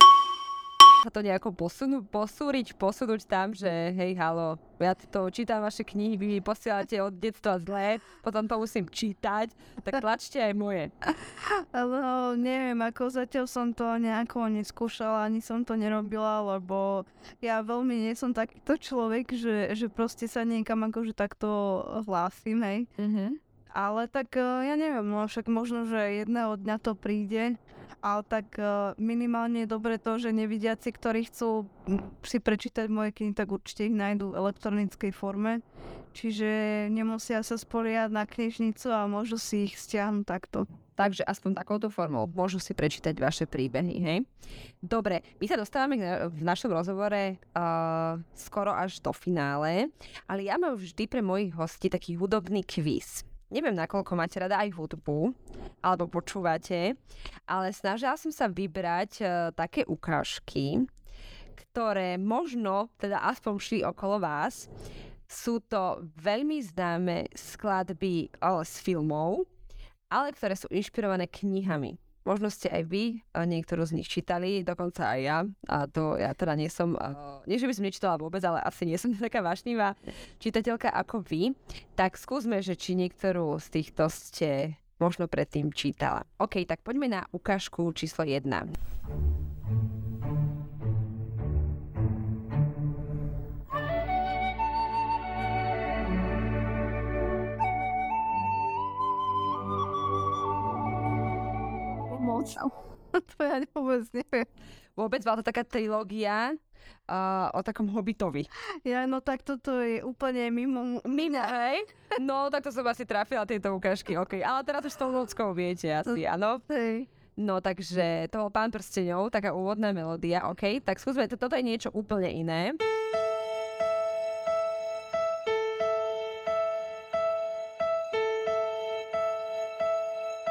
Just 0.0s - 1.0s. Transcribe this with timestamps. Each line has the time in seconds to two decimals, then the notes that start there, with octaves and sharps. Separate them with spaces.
0.01 C#6
0.80 C#6